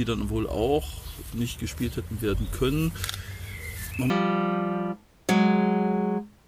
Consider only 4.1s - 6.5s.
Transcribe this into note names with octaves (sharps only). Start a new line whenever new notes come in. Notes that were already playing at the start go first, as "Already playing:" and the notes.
Already playing: F3 G3
F#3 G#3